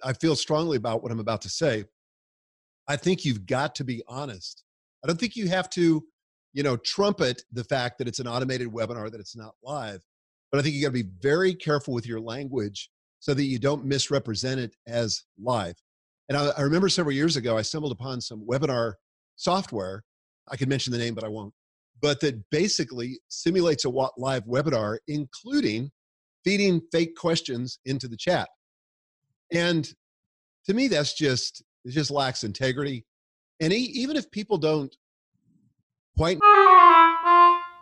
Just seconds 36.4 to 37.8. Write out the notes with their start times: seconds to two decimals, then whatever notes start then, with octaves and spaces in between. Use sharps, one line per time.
36.42 G#4
36.54 G4
36.67 F#4
36.78 F4
36.90 E4
37.25 F4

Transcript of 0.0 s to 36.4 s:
I feel strongly about what I'm about to say. I think you've got to be honest. I don't think you have to, you know, trumpet the fact that it's an automated webinar, that it's not live. But I think you got to be very careful with your language so that you don't misrepresent it as live. And I, I remember several years ago, I stumbled upon some webinar software. I could mention the name, but I won't. But that basically simulates a live webinar, including feeding fake questions into the chat. And to me, that's just it just lacks integrity. And even if people don't quite